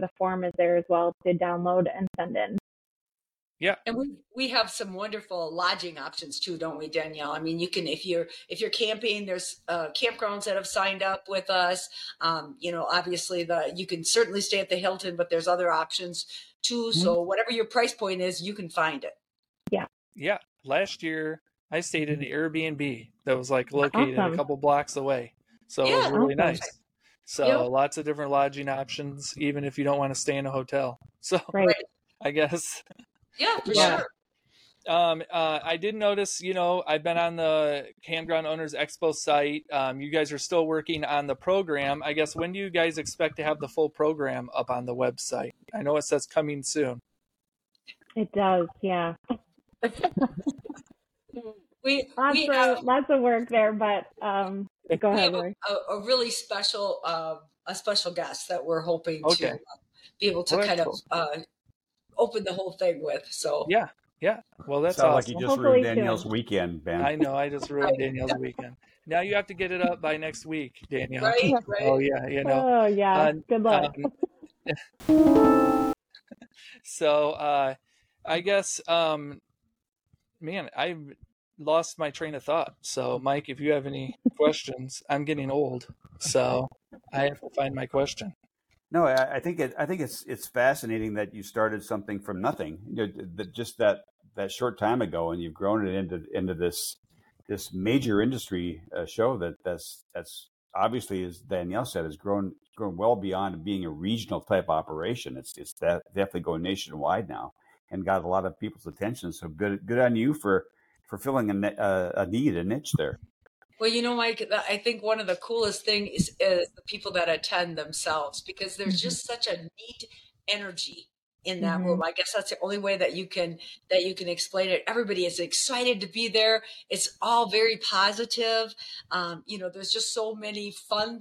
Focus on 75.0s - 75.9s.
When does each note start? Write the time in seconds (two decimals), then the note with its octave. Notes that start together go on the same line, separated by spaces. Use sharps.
75.09 D#4
75.18 E4
75.27 C#4
75.35 A4
75.44 C4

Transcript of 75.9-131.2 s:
so uh, I guess, um, man, I lost my train of thought. So, Mike, if you have any questions, I'm getting old, so I have to find my question. No, I, I think it, I think it's it's fascinating that you started something from nothing, you know, just that that short time ago, and you've grown it into into this this major industry uh, show that that's that's obviously, as Danielle said, has grown grown well beyond being a regional type operation. It's it's that definitely going nationwide now, and got a lot of people's attention. So good good on you for for filling a, uh, a need a niche there. Well, you know, Mike, I think one of the coolest things is, is the people that attend themselves because there's Mhm. just such a neat energy in that Mhm. room. I guess that's the only way that you can that you can explain it. Everybody is excited to be there. It's all very positive. Um, you know, there's just so many fun